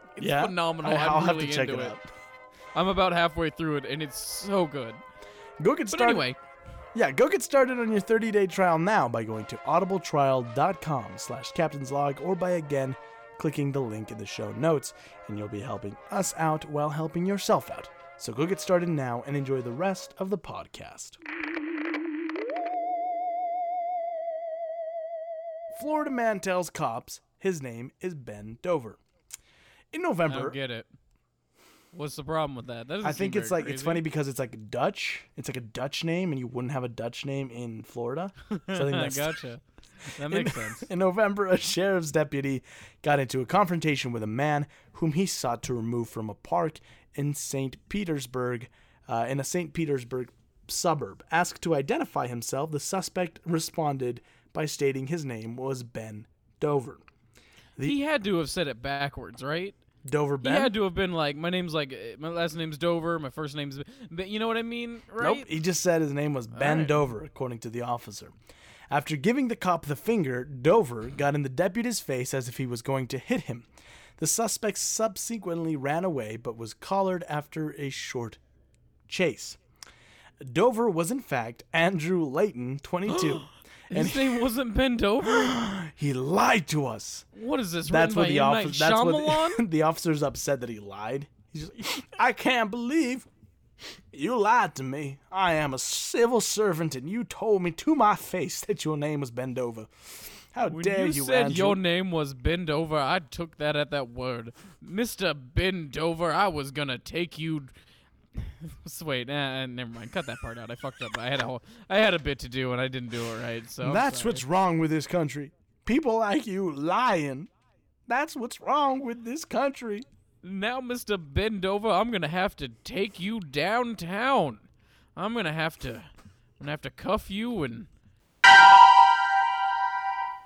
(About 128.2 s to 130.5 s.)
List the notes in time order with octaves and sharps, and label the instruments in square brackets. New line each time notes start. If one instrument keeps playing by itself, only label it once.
[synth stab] G5 A#5 B5 F6 G6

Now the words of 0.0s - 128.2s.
It's Yeah, phenomenal. I- I'll I'm have to check it it. out. I'm about halfway through it, and it's so good. Go get But started. anyway, Yeah, go get started on your 30-day trial now by going to audibletrial.com slash captainslog or by again clicking the link in the show notes, and you'll be helping us out while helping yourself out. So go get started now and enjoy the rest of the podcast. Florida man tells cops his name is Ben Dover. In I November, don't get it. What's the problem with that? that I think it's like it's funny because it's like Dutch. It's like a Dutch name, and you wouldn't have a Dutch name in Florida. So I think that's gotcha. That makes sense. In November, a sheriff's deputy got into a confrontation with a man whom he sought to remove from a park in St. Petersburg, uh, in a St. Petersburg suburb. Asked to identify himself, the suspect responded by stating his name was Ben Dover. He had to have said it backwards, right? Dover He had to have been like, my name's like, my last name's Dover, my first name's, but you know what I mean, right? Nope, he just said his name was Ben right. Dover, according to the officer. After giving the cop the finger, Dover got in the deputy's face as if he was going to hit him. The suspect subsequently ran away but was collared after a short chase. Dover was in fact Andrew Layton, 22. His name wasn't Ben Dover. he lied to us. What is this? That's what the officer. That's Shyamalan? what the the officer's upset that he lied. He's just, I can't believe you lied to me. I am a civil servant, and you told me to my face that your name was Bendover. How When dare you, you, said Andrew? your name was Bendover, I took that at that word. Mr. Bendover, I was gonna take you. Wait, nah, never mind. Cut that part out. I fucked up. I had a whole, I had a bit to do and I didn't do it right. So That's what's wrong with this country. People like you lying. That's what's wrong with this country. now, Mr. Bend Over. I'm gonna have to take you downtown. I'm gonna have to, I'm gonna have to cuff you and